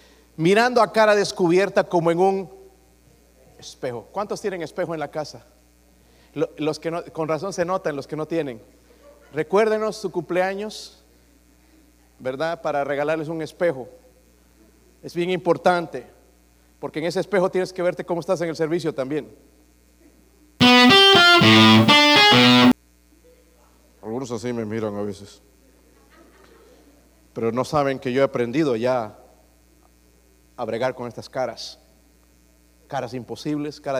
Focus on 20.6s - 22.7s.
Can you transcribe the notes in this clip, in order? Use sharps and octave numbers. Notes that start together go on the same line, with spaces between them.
B3
G4
F4
A2
D4
G#4
B2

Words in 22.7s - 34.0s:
Algunos así me miran a veces. Pero no saben que yo he aprendido ya a bregar con estas caras. Caras imposibles, cara